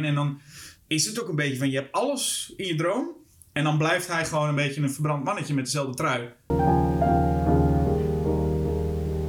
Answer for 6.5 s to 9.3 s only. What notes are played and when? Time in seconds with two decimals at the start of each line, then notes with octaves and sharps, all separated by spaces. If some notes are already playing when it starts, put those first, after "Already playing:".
Already playing: D#2 C#3 F3 A#4
6.59 G5
6.66 D#2 C#3 F3 G#5
7.01 F5
7.06 D#2 C#3 F3 G5
7.46 D#2 C#3 F3 G#4
7.85 D#2 D#3 G3 G#4
8.25 D#2 D#3 G3 A#4
8.64 D#2 D#3 G3 G#4
9.04 D#3 G3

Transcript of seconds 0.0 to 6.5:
En dan is het ook een beetje van. Je hebt alles in je droom. En dan blijft hij gewoon een beetje een verbrand mannetje met dezelfde trui.